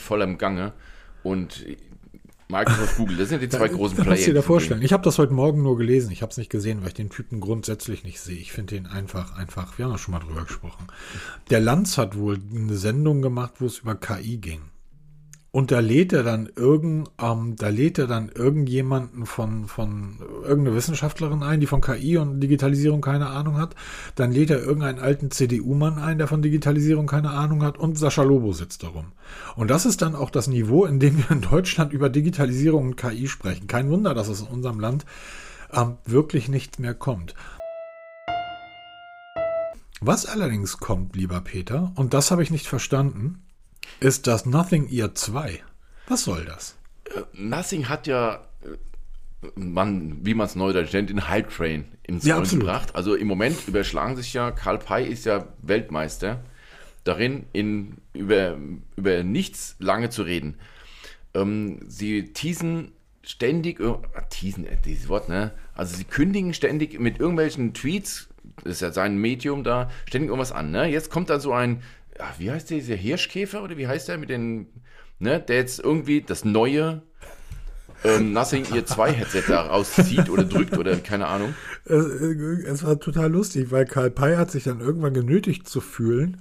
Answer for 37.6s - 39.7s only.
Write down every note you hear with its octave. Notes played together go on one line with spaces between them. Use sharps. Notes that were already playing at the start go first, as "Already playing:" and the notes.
Already playing: E5
F5
E5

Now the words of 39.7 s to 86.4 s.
Was allerdings kommt, lieber Peter, und das habe ich nicht verstanden, ist das Nothing Ear 2. Was soll das? Nothing hat ja, man, wie man es neudeutsch nennt, den Hype Train ins ja, Rollen gebracht. Also im Moment überschlagen sich ja, Karl Pei ist ja Weltmeister darin, in, über, über nichts lange zu reden. Ähm, sie teasen ständig, äh, teasen, äh, dieses Wort, ne? Also sie kündigen ständig mit irgendwelchen Tweets, das ist ja sein Medium da, ständig irgendwas an, ne? Jetzt kommt da so ein, ach, wie heißt der, dieser Hirschkäfer oder wie heißt der mit den ne, der jetzt irgendwie das neue ähm, Nothing Ear 2 Headset da rauszieht oder drückt oder keine Ahnung. Es, es, war total lustig, weil Karl Pei hat sich dann irgendwann genötigt zu fühlen,